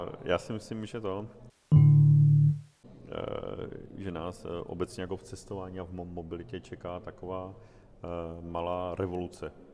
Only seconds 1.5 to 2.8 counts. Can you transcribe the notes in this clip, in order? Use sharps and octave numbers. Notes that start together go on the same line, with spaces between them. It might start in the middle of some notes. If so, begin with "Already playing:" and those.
A2 D3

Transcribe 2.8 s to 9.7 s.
eh, že nás eh, obecně jako v cestování a v mobilitě čeká taková eh, malá revoluce,